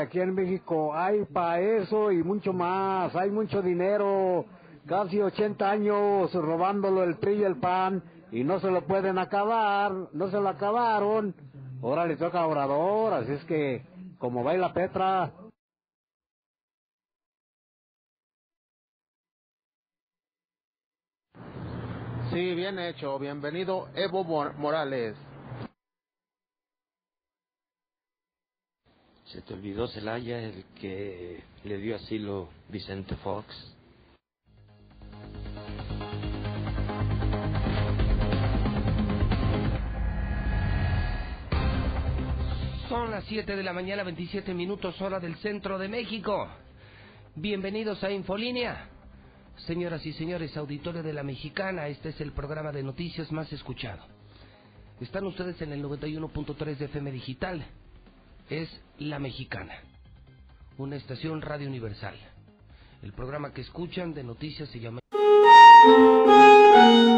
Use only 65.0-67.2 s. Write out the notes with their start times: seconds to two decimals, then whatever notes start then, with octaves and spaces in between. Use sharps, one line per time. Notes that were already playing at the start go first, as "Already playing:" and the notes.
65.14 G#4
65.45 A#5
65.83 C4 A4
66.27 G#4 G#5
66.72 A#3 F#5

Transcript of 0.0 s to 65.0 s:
aquí en México hay para eso y mucho más. Hay mucho dinero. Casi 80 años robándolo el PRI y el PAN y no se lo pueden acabar. No se lo acabaron. Ahora le toca a Obrador, así es que como baila Petra. Sí, bien hecho. Bienvenido Evo Mor- Morales. Se te olvidó, Celaya, el que le dio asilo Vicente Fox. Son las 7 de la mañana, 27 minutos hora del centro de México. Bienvenidos a Infolínea. Señoras y señores, auditorio de la Mexicana, este es el programa de noticias más escuchado. Están ustedes en el 91.3 de FM Digital. Es La Mexicana, una estación radio universal. El programa que escuchan de noticias se llama